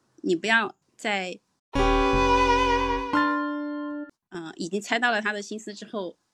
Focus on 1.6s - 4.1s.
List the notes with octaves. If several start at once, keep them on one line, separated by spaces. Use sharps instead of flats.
D#1 C#4 G4 B4
F1
D4 C6 F6 A6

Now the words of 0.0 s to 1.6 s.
你不要在